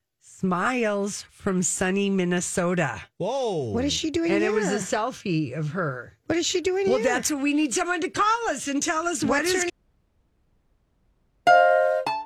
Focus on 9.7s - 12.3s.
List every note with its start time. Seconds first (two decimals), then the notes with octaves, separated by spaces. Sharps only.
11.47 C5 D#5 F5
12.06 A5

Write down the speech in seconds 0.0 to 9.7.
Smiles from sunny Minnesota. Whoa. What is she doing And here? it was a selfie of her. what is she doing Well, here? that's what we need someone to call us and tell us what What's is her